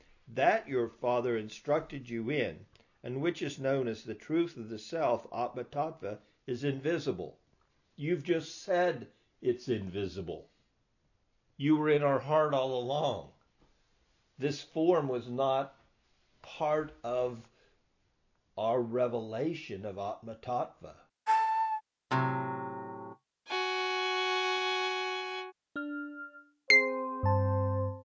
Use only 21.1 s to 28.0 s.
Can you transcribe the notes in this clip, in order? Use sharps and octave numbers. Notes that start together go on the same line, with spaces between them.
A5
A2 C3 F#3
F#4 G#5
D4 F6
C4 G#4 C5 C7
G2 A5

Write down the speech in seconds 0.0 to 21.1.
that your father instructed you in, and which is known as the truth of the self, atmatattva, is invisible. You've just said it's invisible. You were in our heart all along. This form was not part of our revelation of atmatattva,